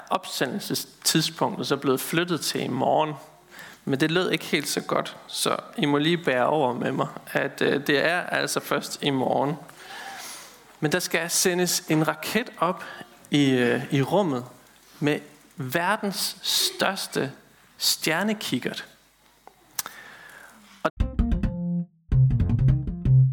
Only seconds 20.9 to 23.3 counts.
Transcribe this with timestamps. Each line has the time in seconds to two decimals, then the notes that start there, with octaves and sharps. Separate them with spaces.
21.00 C4
21.19 A#3
21.31 F3
21.43 F3
22.12 C3
22.30 A#2
22.40 F2
22.49 A#2
22.59 C3
22.68 D#3
22.87 F3
23.05 C3